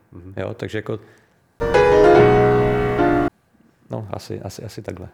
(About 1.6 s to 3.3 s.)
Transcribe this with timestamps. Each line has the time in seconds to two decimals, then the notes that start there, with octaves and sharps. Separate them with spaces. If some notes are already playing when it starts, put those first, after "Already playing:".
Already playing: F#1 F2 F#3 A#4 D5
1.74 G#4 B4
1.92 D#4
2.04 F4
2.15 B1 B2 G#3 D#4 F#4
2.98 D4 F4